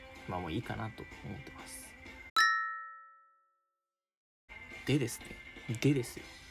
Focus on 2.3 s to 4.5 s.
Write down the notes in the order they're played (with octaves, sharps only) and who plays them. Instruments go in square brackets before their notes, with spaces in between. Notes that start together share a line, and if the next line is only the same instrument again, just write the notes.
[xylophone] E6 A6 A#6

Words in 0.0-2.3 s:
まあもういいかなと思ってます。